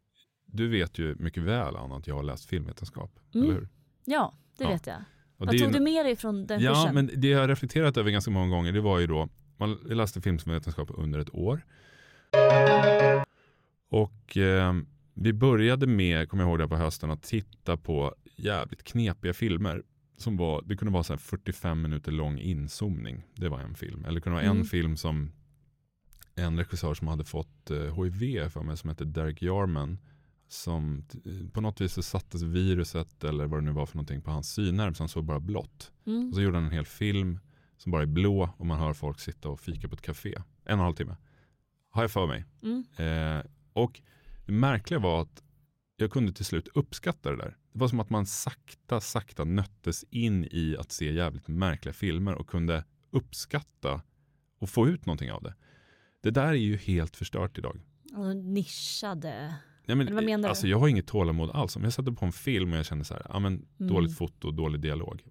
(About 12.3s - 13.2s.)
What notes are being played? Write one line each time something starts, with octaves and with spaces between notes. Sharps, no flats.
C#3 D#5
C#3
G#3
G#3
C#3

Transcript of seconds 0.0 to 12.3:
Du vet ju mycket väl Anna att jag har läst filmvetenskap, Mm. eller hur? Ja, det Ja. vet jag. Och Vad tog ju- du med dig från den ja, kursen? men det jag har reflekterat över ganska många gånger, det var ju då, man läste filmvetenskap under ett år.